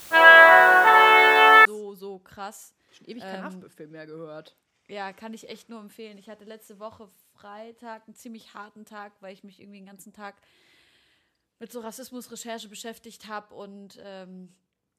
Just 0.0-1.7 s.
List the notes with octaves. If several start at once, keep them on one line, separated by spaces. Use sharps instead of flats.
A2 F#3 B3 E4
F#4
D2 D3 F#3 A4